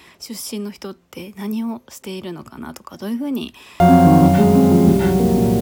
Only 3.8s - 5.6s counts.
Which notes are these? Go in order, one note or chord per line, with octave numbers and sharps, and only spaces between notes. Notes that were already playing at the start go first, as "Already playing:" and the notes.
Already playing: F2 F#3 F5
C4
D#3
F#2
G#3
C4
F3
C2
F#3
A#3
A#2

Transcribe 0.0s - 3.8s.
出身の人って何をしているのかなとかどういうふうに